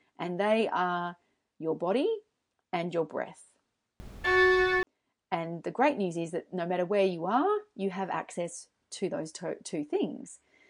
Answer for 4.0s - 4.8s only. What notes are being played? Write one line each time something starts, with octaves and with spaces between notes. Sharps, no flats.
F#4 A6